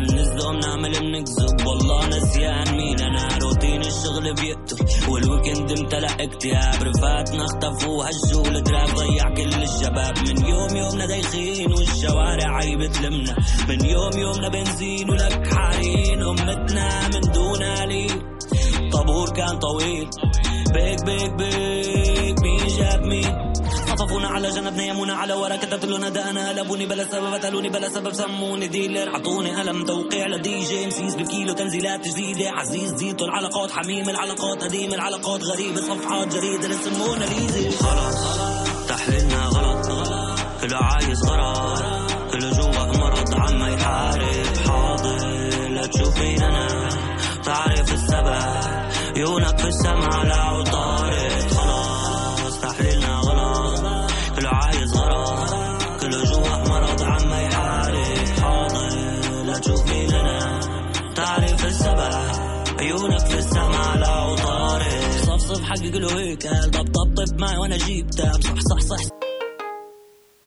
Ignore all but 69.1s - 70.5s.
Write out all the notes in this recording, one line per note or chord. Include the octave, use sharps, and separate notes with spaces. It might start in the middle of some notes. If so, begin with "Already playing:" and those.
Already playing: D#3 G#3
C5
A#4
G#4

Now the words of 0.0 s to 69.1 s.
منزله بنعمل بنكذب والله نسيان مين أنا؟ روتين الشغل بيكتب والويكند امتلأ اكتئاب. رفاتنا اختفوا هجوا الدراب ضيع كل الشباب. من يوم يومنا دايخين. والشوارع عيب تلمنا من يوم يومنا بنزين ولك حارين أمتنا من دون علي طابور كان طويل. بيك بيك بيك. مين جاب مين؟ خطفونا على جنب نيمونا على ورا كتبت له ندانا قلبوني بلا سبب قتلوني بلا سبب سموني ديلر عطوني قلم توقيع لدي جي مسيس بكيلو تنزيلات جديدة عزيز زيتو العلاقات حميم العلاقات قديم العلاقات غريب صفحات جريدة رسم موناليزا خلاص تحليلنا غلط. كله عايز غرض كله جوا مرض عما يحارب حاضر لا تشوفين أنا. تعرف السبب. عيونك في السما لا صفصف حقق له هيك قال طب طب طب معي وأنا جيب تاب صح صح صح